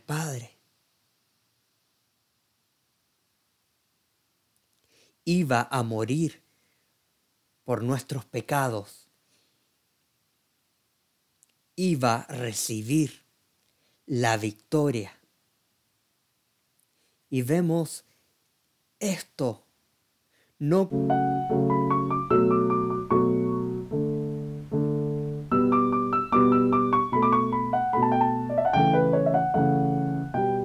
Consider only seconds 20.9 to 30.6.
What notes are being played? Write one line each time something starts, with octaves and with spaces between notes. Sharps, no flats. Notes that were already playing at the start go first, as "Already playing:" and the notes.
Already playing: C#3 F#3 A3
F#5
C#3 F#3 A3
B5
C#6
D6
B2 F#3 A3 E6
D6
D6
D6
B2 F#3 A3 C#6
D3 A3
D3 A3
B2 G3 B3 E6
D6
D6
E6
B2 G3 B3 D6
E6
D6
C#6
B2 A3 B5
D6
C#6
B5
F#5
B2 A3 B5
A5
G5
A5
D5
E5
F#5
C#3 E3 A3 G5
B4
C#5
E5
F#5
C#3 E3 A3 F#5
B2 G3 B3 G5